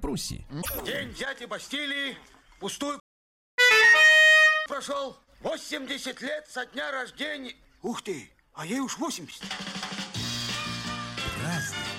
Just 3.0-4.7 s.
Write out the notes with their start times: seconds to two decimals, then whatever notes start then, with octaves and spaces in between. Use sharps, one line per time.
3.59 B4
3.71 A4
3.83 A#5
3.95 D#5